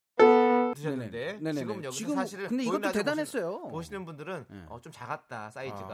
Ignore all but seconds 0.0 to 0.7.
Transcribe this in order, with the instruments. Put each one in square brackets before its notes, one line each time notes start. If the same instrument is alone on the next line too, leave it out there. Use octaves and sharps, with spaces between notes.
[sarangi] B3 [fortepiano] A4